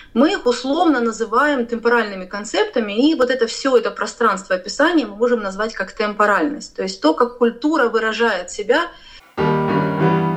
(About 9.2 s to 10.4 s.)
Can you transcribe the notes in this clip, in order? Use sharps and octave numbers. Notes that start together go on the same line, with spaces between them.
D#2 D#3 G3 G4
G2 D#3 G3 C#4
G2 E3 G3 B3